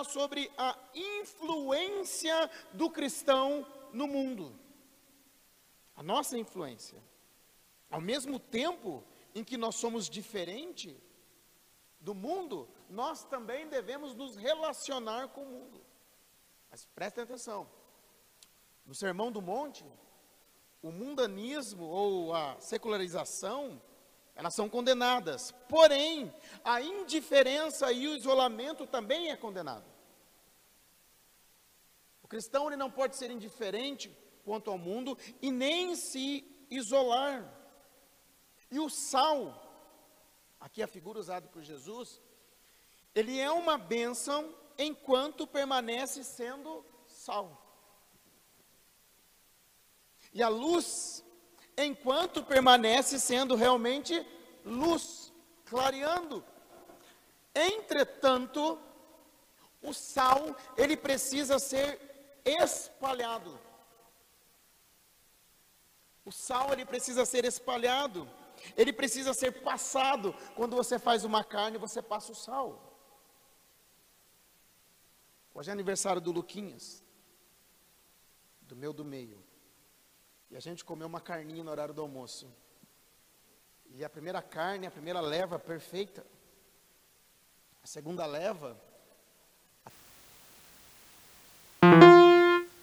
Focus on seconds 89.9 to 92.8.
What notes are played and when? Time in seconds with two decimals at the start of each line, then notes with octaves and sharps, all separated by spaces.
91.83 F3
91.92 E3
92.01 F4